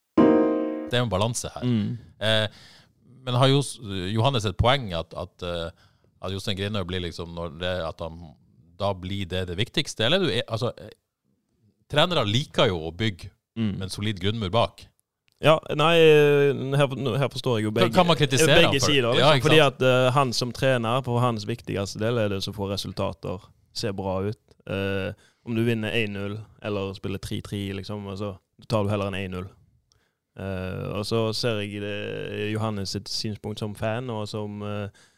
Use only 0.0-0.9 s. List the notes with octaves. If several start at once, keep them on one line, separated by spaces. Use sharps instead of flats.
A#3 C4 D#4 E4 F#4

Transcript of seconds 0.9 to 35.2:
Det er en balanse her. Mm. Eh, men har jo, Johannes et poeng at, at, eh, at Jostein Grinhaug blir liksom når det, at han, Da blir det det viktigste? Eller er du, altså, trenere liker jo å bygge Mm. med en solid grunnmur bak. Ja, nei, eh, her, her forstår jeg jo begge, Kan man kritisere han begge for- sider. Liksom, Ja, fordi at uh, han som trener, for hans viktigste del er det å få resultater, ser bra ut. Uh, om du vinner 1-0 eller spiller 3-3, liksom, så tar du heller en 1-0. Uh, og så ser jeg det, Johannes sitt synspunkt som fan og som, uh,